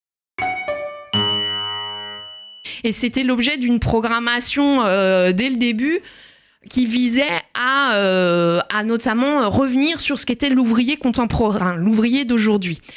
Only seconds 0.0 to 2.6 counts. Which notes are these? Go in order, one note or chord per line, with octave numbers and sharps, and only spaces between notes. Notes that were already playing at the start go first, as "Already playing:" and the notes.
F#5 C#7
D5
G#2 F#7